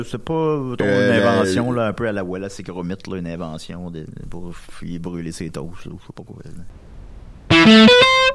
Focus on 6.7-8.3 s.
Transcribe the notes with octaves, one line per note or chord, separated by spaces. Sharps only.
E3
A3
B4
C5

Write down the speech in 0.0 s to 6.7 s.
c'est pas ton Euh, invention, là, un peu à la Wallace et Gromit, là, une invention de, pour brûler ses toasts, je sais pas quoi.